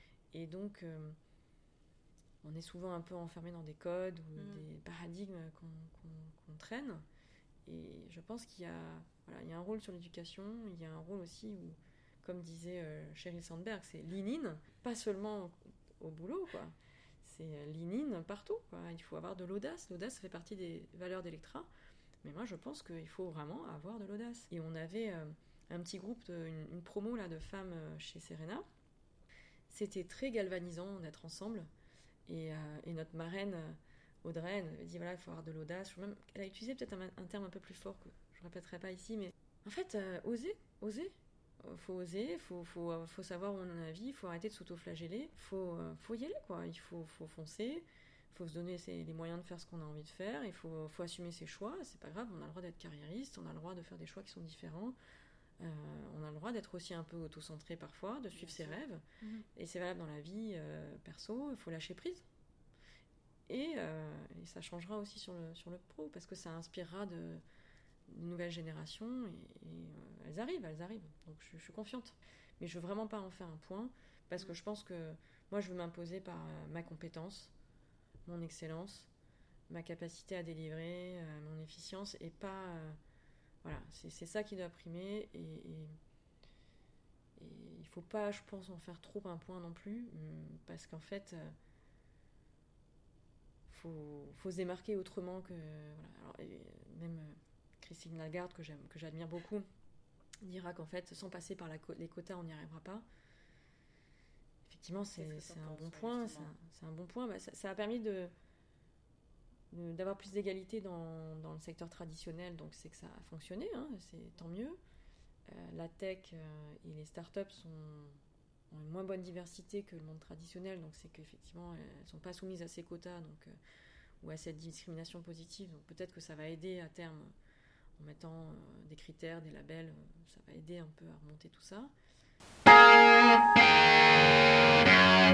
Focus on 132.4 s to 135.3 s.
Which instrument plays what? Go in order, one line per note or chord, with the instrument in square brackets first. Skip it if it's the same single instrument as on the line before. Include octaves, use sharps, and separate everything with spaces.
[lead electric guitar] A#3 [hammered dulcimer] G#4 G#5 A#5
[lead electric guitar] A#3 G5
F#2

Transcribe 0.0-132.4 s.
Et donc, on est souvent un peu enfermé dans des codes ou mm. des paradigmes qu'on traîne. Et je pense qu'il y, a, il y a un rôle sur l'éducation, il y a un rôle aussi où, comme disait euh, Sheryl Sandberg, c'est lean pas seulement au boulot. C'est lean partout, quoi. Il faut avoir de l'audace. L'audace, fait partie des valeurs d'Electra. Mais moi, je pense qu'il faut vraiment avoir de l'audace. Et on avait euh, un petit groupe, une, promo là, de femmes euh, chez Serena. C'était très galvanisant d'être ensemble. Euh, et, notre marraine, euh, Audrey, elle dit voilà, il faut avoir de l'audace. Elle a utilisé peut-être un, terme un peu plus fort que je ne répéterai pas ici, mais en fait, euh, oser, oser. Faut oser, faut, faut, faut savoir où on en a vie, il faut arrêter de s'auto-flageller, il faut, faut y aller, quoi. Il faut, faut foncer, il faut se donner les moyens de faire ce qu'on a envie de faire, il faut, faut assumer ses choix, c'est pas grave, on a le droit d'être carriériste, on a le droit de faire des choix qui sont différents, on a le droit d'être aussi un peu auto-centré parfois, de suivre ses rêves. Mhm. Et c'est valable dans la vie perso, il faut lâcher prise. Euh, et, ça changera aussi sur le, sur le pro, parce que ça inspirera de, de nouvelles générations, et, euh, elles arrivent, elles arrivent. Donc je, suis confiante. Mais je veux vraiment pas en faire un point, parce que je pense que moi, je veux m'imposer par euh, ma compétence, mon excellence, ma capacité à délivrer, mon efficience, et pas... voilà, c'est ça qui doit primer, et... et il faut pas, je pense, en faire trop un point non plus, parce qu'en fait, faut, faut se démarquer autrement que. Voilà. euh, Christine Lagarde, que j'admire beaucoup, dira qu'en fait, sans passer par la, les quotas, on n'y arrivera pas. Effectivement, c'est un, bon point. C'est un, bon point. ça, a permis de d'avoir plus d'égalité dans, dans, le secteur traditionnel, donc c'est que ça a fonctionné, hein, c'est tant mieux. Euh, la tech euh, et les startups sont ont une moins bonne diversité que le monde traditionnel, donc c'est qu'effectivement, elles ne sont pas soumises à ces quotas donc, euh, ou à cette discrimination positive. Donc peut-être que ça va aider à terme, en mettant euh, des critères, des labels, euh, ça va aider un peu à remonter tout ça.